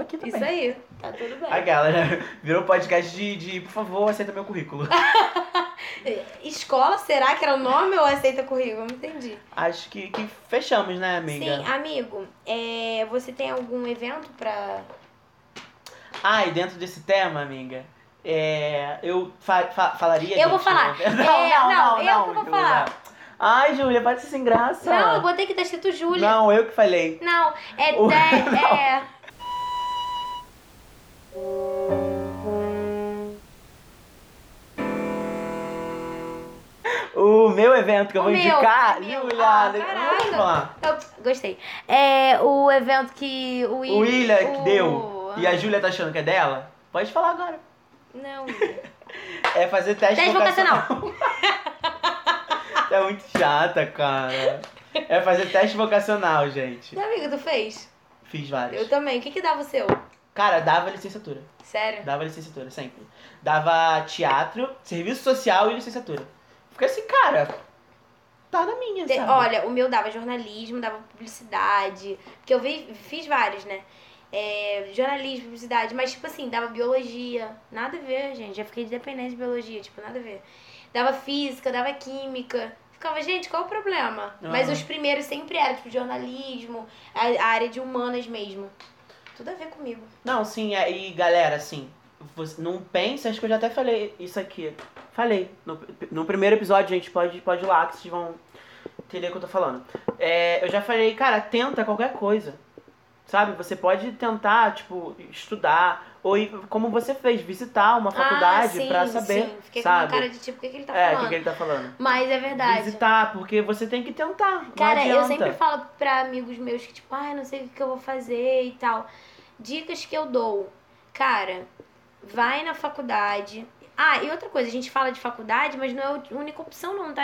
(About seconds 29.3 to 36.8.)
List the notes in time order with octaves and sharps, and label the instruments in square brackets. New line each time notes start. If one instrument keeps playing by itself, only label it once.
[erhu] B5
[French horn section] G3 G4 C#5
[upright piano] F#2 D5
[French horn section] G#3
[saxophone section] B2 E3 [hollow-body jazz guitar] G#3 C4 D4